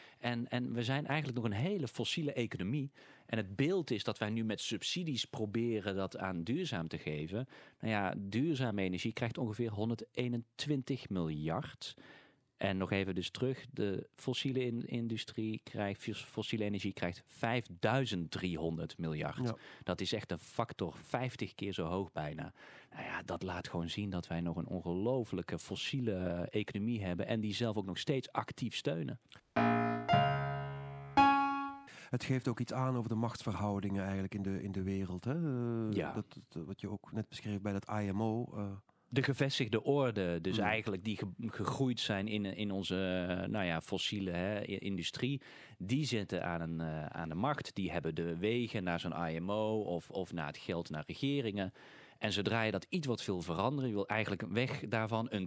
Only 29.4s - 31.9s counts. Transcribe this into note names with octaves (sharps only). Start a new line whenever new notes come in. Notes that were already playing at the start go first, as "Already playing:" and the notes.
A#1
C#2 F5
C#4 G#5